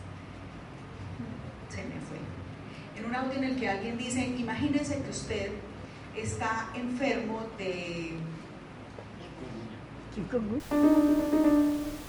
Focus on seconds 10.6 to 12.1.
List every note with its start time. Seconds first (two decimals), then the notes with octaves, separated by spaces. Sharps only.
10.71 D4
10.83 D#4
10.95 D4
11.08 D#4
11.19 D4
11.33 D#4
11.44 D4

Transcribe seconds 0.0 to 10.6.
se me fue en un audio en el que alguien dice, imagínese que usted está enfermo de...